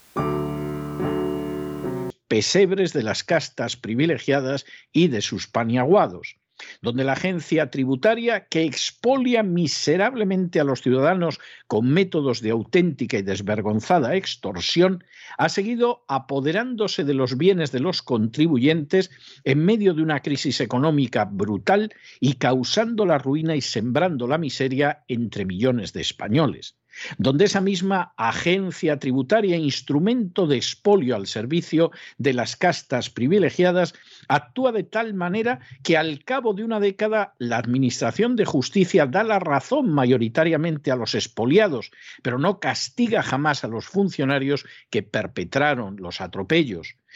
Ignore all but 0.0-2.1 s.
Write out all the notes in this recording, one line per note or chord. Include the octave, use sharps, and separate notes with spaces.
D2 D3 F#3 D6
D2 D3 F#3
C3 F#3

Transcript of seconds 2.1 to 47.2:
pesebres de las castas privilegiadas y de sus paniaguados, donde la agencia tributaria, que expolia miserablemente a los ciudadanos con métodos de auténtica y desvergonzada extorsión, ha seguido apoderándose de los bienes de los contribuyentes en medio de una crisis económica brutal y causando la ruina y sembrando la miseria entre millones de españoles donde esa misma agencia tributaria, instrumento de expolio al servicio de las castas privilegiadas, actúa de tal manera que al cabo de una década la Administración de Justicia da la razón mayoritariamente a los expoliados, pero no castiga jamás a los funcionarios que perpetraron los atropellos